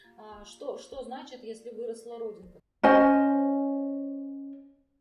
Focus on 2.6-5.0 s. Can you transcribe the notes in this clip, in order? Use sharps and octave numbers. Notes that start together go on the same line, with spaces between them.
C#4 C5 D#5 G#5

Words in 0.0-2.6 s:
а, что, что значит, если выросла родинка?